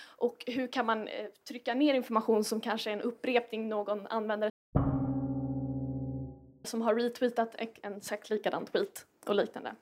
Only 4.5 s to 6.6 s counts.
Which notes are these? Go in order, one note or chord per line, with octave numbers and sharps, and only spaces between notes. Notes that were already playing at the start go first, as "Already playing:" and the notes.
D2 C3 G3 C#4